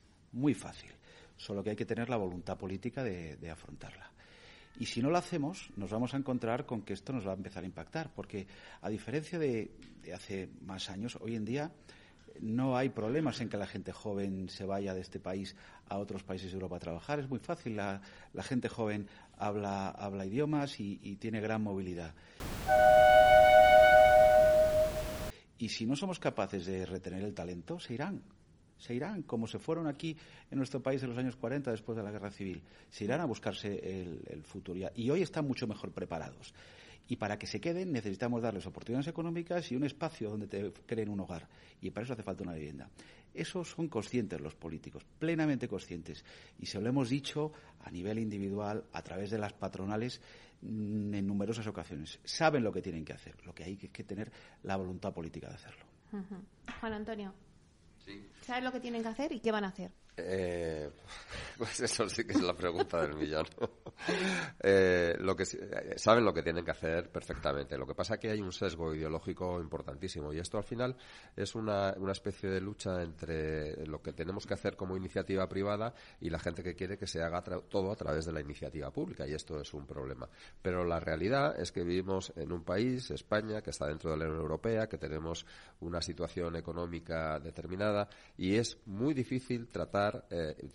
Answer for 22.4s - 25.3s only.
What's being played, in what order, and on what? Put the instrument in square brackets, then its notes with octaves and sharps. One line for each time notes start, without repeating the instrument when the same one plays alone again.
[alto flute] D#5 [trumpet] F#5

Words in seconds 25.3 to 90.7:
Y si no somos capaces de retener el talento, se irán. Se irán, como se fueron aquí en nuestro país en los años 40 después de la guerra civil. Se irán a buscarse el, futuro. Y hoy están mucho mejor preparados. Y para que se queden necesitamos darles oportunidades económicas y un espacio donde te creen un hogar. Y para eso hace falta una vivienda. Eso son conscientes los políticos, plenamente conscientes. Y se lo hemos dicho a nivel individual, a través de las patronales, mm, en numerosas ocasiones. Saben lo que tienen que hacer. Lo que hay que tener la voluntad política de hacerlo. Juan Antonio. Sí. ¿Saben lo que tienen que hacer y qué van a hacer? Eh, pues eso sí que es la pregunta del millón. eh, lo que eh, saben lo que tienen que hacer perfectamente. Lo que pasa es que hay un sesgo ideológico importantísimo y esto al final es una, una especie de lucha entre lo que tenemos que hacer como iniciativa privada y la gente que quiere que se haga todo a través de la iniciativa pública y esto es un problema. Pero la realidad es que vivimos en un país, España, que está dentro de la Unión Europea, que tenemos una situación económica determinada y es muy difícil tratar eh,